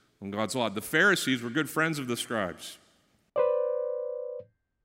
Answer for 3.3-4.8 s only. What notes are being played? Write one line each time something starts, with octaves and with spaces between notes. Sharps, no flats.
B4 C5 D5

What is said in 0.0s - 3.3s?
on God's law. The Pharisees were good friends of the scribes.